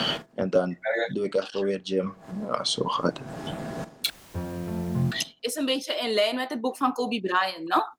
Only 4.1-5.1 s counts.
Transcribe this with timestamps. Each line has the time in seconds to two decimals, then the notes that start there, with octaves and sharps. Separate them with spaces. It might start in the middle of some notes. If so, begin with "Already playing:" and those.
4.34 F2
4.67 A3
4.95 C3